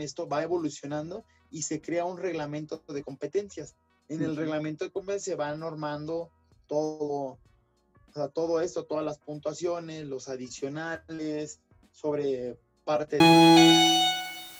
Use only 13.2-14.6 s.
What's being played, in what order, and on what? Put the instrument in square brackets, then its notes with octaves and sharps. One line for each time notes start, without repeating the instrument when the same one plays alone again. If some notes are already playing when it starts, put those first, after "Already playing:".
Already playing: [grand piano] E3 [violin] G#5
[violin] F#5